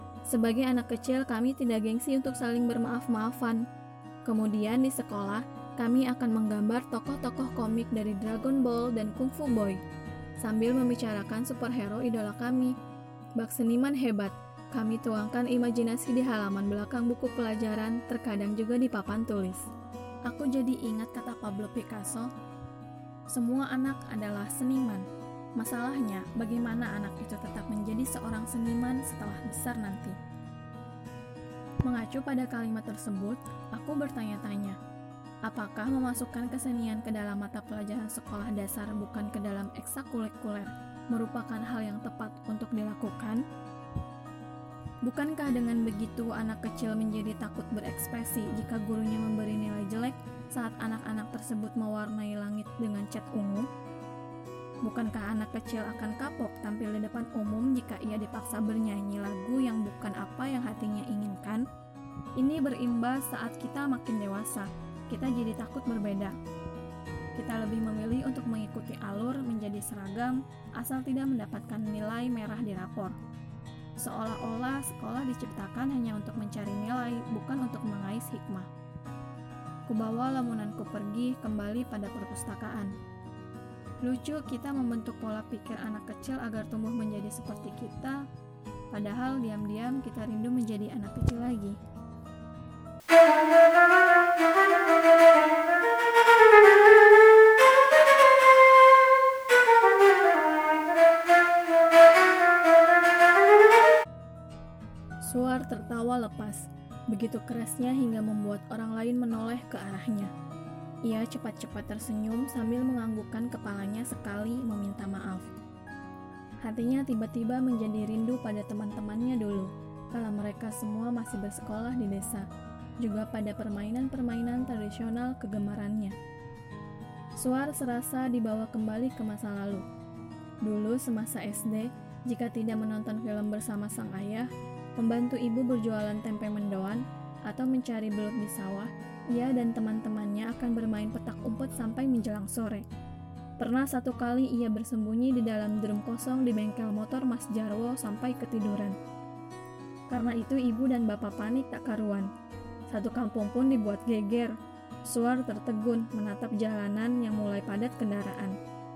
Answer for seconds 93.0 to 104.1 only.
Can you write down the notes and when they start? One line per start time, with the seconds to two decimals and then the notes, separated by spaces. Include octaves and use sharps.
93.09 E4
93.26 D#4
93.49 E4
93.74 F4
93.89 F#4
94.06 F4
94.38 E4
94.54 G4
94.70 F4
94.86 E4
95.02 E4
95.18 E4
95.33 D#4
95.50 E4
95.65 F4
95.82 A#4
95.98 A#4
96.14 A#4
96.26 A#4
96.38 A4
96.50 G#4
96.62 G4
96.74 G#4
96.86 A4
96.98 G#4
97.10 A4
97.58 C5
97.74 C#5
97.90 D#5
98.06 C#5
98.17 C#5
98.22 C5
98.38 C5
99.50 B4
99.66 A#4
99.82 G4
99.98 G4
100.10 F#4
100.22 F4
100.34 D#4
100.86 F4
100.95 E4
101.26 F4
101.66 E4
101.90 E4
102.14 F#4
102.39 F4
102.63 E4
102.86 F4
103.03 F4
103.18 F4
103.34 G4
103.47 G#4
103.59 A4
103.70 A#4
103.82 D#5